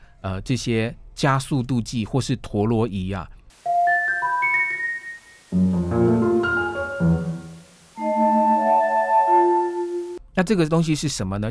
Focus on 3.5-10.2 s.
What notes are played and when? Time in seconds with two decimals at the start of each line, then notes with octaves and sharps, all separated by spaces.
3.66 F5
3.87 A6
4.08 G6
4.22 B5
4.42 C#7
4.54 A#6
4.70 A#6
5.52 F#2
5.73 F2
5.91 A#2
6.07 A3
6.22 F4
6.43 F6
6.57 G#5
6.75 C#5
7.00 E2
7.97 A3 D#4 D#5 A5
8.57 C#5 E5 F#5
9.27 F4